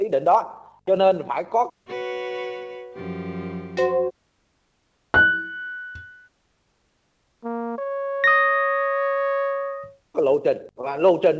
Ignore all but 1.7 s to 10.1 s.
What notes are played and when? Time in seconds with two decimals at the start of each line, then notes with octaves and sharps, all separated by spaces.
1.87 F#4 B4 C#5
2.94 F#2 F3 G4
3.77 F#4 C5
5.14 F#6
7.44 A#3
7.78 C#5
8.24 D#6 A#6